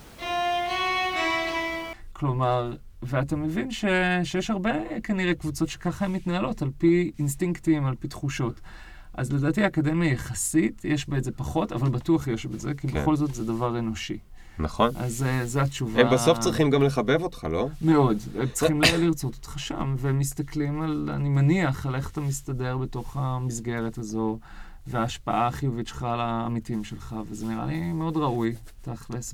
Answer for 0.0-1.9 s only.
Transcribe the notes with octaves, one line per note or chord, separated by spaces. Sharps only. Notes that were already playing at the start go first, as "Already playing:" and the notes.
F4
F#4
E4
E4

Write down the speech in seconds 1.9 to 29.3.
כלומר, ואתה מבין ש, שיש הרבה כנראה קבוצות שככה הן מתנהלות, על פי אינסטינקטים, על פי תחושות. אז לדעתי האקדמיה יחסית, יש בה את זה פחות, אבל בטוח יש בזה, כי כן. בכל זאת זה דבר אנושי. נכון. אז אה, זו התשובה. הם בסוף צריכים גם לחבב אותך, לא? מאוד. הם צריכים לרצות אותך שם, והם מסתכלים על, אני מניח, על איך אתה מסתדר בתוך המסגרת הזו, וההשפעה החיובית שלך על העמיתים שלך, וזה נראה לי מאוד ראוי, תכלס.